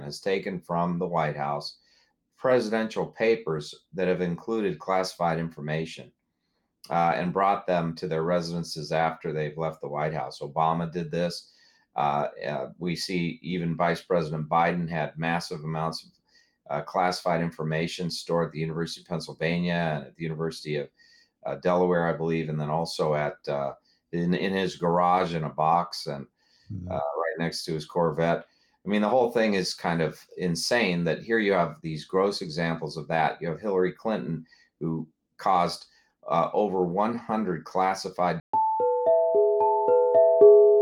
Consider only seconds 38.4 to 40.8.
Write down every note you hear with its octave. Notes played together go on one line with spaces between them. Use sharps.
A5
B4
E5
G#4
A5
B4
E5
G#4